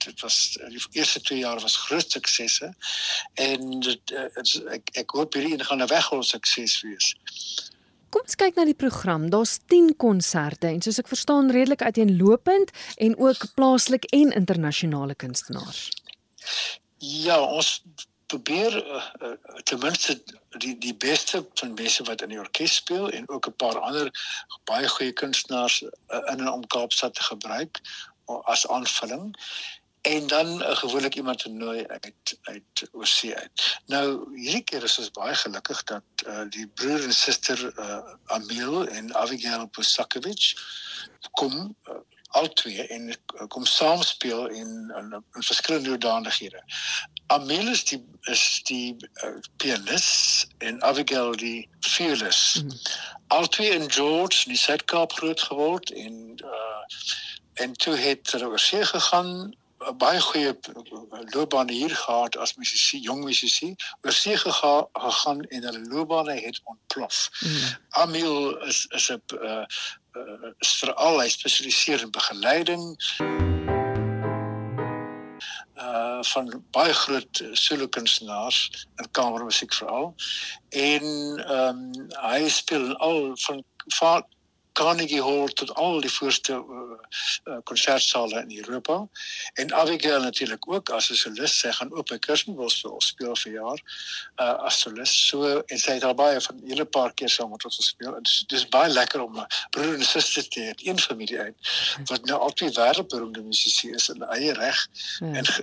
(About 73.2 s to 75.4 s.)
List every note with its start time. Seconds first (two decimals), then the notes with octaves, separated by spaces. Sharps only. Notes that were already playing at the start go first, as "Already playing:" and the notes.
Already playing: D#3 G3 B3
73.39 F2
73.54 E2
73.68 A2 D#3 G3 C4 E4 G4
73.81 A#2
73.95 A2
74.22 D#3 G#3 C4 E4
74.69 B2
74.77 A#2 D#3 G#3 B3 D#4